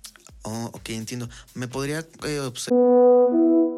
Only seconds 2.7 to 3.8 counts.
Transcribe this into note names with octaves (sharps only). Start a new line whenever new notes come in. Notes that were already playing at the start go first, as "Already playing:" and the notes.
Already playing: B3
E4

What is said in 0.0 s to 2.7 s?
oh, ok, entiendo, ¿me podría eh,